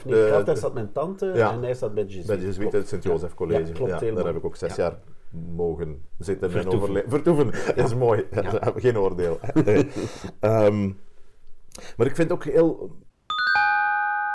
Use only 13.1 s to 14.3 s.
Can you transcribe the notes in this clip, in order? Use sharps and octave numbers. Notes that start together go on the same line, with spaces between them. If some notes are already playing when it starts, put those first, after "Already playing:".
D#6
F#6
G6
G#5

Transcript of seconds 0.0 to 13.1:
Nee, De- het graf, daar de- zat mijn tante Ja. en hij zat bij de Jezuïeten. bij de Jesuiten, het. Sint-Jozef College. Ja, klopt daar heb ik ook zes Ja. jaar mogen zitten en overleven. Vertoeven, is mooi. Geen oordeel. Ehm, maar ik vind ook heel...